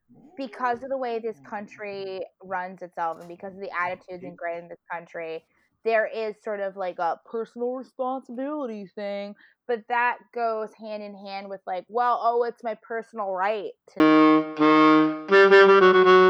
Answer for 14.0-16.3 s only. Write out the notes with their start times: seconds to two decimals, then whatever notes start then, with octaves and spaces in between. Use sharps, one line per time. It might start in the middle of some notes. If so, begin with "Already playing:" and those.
Already playing: D#3
14.59 D#3
15.31 G3
15.50 G3
15.68 G3
15.81 F#3
15.93 F#3
16.04 F#3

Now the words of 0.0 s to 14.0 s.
because of the way this country runs itself and because of the attitudes ingrained in this country there is sort of like a personal responsibility thing but that goes hand in hand with like well oh it's my personal right to